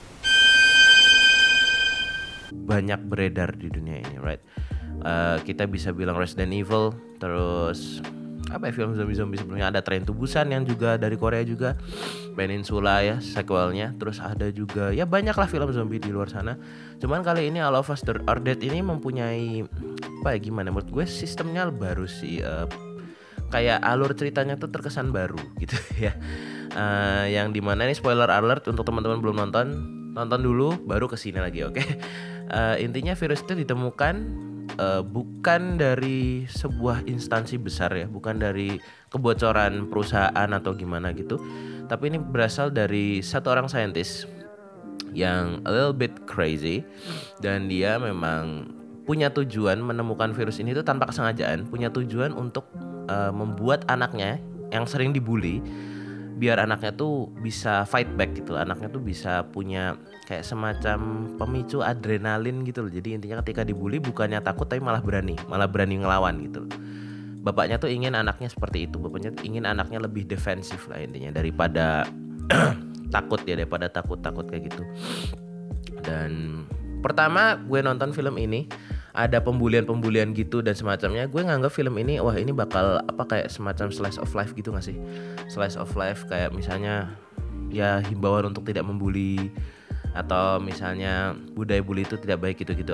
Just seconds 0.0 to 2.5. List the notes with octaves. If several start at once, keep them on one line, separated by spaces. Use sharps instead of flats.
G6 D#7